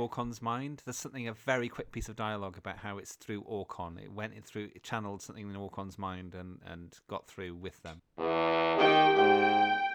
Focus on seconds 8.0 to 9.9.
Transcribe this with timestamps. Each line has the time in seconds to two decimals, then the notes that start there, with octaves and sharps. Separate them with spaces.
8.18 E2
8.76 D#3 G4 G5
9.17 G#2 G5